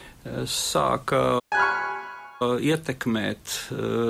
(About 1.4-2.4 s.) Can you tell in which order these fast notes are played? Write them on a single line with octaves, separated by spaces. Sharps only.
G#5 F#6 B5 F6 C#6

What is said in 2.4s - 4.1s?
ietekmēt